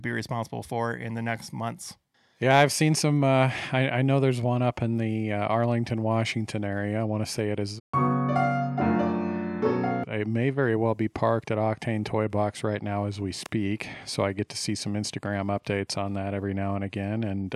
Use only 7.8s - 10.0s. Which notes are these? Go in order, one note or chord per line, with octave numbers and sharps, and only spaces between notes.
C#3 F#3 B3 C#6
D5
F5
F#2 F3 A3 D4 F5
D5
B2 F#3 C#4 A4
F5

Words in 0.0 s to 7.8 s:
be responsible for in the next months. Yeah, I've seen some. Uh, I, I, know there's one up in the uh, Arlington, Washington area. I want to say it is.